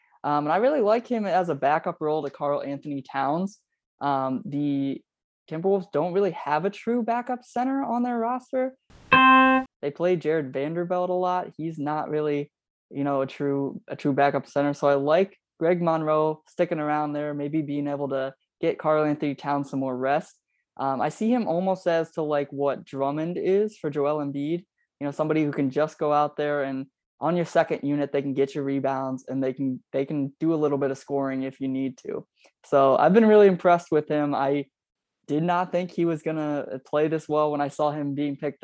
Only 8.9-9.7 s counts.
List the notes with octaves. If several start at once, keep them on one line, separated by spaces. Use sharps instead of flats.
C4 C5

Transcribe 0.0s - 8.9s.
Um, and I really like him as a backup role to Karl-Anthony Towns. Um, the Timberwolves don't really have a true backup center on their roster.